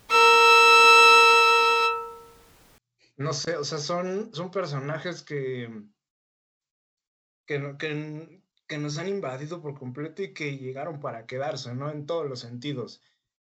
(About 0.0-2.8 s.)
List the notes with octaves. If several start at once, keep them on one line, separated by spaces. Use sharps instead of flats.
A#4 E6